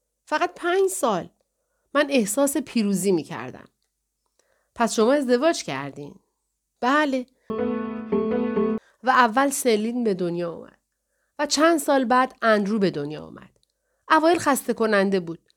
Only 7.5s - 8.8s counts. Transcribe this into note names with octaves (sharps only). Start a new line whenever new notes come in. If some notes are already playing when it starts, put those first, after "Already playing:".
Already playing: A3
B3
A3
B3
A3